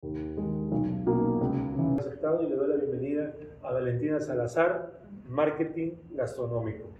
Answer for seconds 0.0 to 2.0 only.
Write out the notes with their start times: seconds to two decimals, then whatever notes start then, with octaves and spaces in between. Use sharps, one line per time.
0.03 D#2
0.37 D#3 G#3
0.72 B1
1.06 B2 A#3
1.41 C#2
1.75 C#3 E3